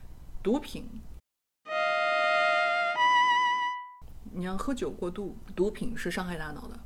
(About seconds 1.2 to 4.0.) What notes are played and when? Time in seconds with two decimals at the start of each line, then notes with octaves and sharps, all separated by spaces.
1.69 D#5 F5
2.98 B5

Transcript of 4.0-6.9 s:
你像喝酒过度，毒品是伤害大脑的。